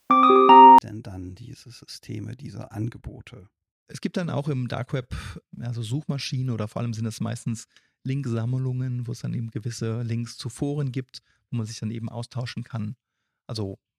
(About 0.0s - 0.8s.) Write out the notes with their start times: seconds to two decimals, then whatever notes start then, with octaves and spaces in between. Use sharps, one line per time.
0.10 C4 D6
0.23 D#6
0.30 G4
0.36 D6
0.49 C4 A#5